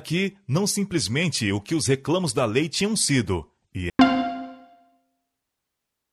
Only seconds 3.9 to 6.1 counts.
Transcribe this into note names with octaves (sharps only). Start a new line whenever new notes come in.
C4 F5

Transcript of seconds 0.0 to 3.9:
aqui não simplesmente o que os reclamos da lei tinham sido, e